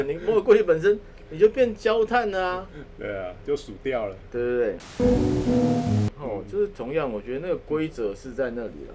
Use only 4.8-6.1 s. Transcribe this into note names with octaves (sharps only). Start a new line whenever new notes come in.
G#1 G2 A#3 B3
D1 G1 B2 D4
A#2 D#3 A#3 B3
G#2